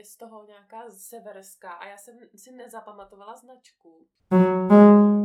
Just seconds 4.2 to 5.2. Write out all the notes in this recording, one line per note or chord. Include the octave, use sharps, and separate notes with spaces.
F#3
G#3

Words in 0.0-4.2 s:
z toho nějaká severská. A já jsem si nezapamatovala značku.